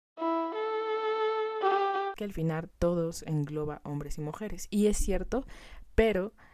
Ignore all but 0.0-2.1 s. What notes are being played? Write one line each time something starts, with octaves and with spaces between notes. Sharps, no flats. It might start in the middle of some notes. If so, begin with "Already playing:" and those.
E4
A4
G4